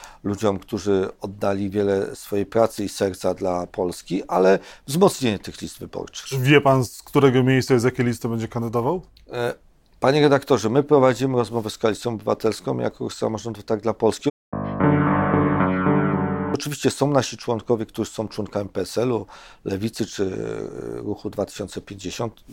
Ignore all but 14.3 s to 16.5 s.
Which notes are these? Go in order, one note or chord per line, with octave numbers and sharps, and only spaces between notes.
G1
F#2 D3
G1
F#2 D3
F#2
D3 G3
F#2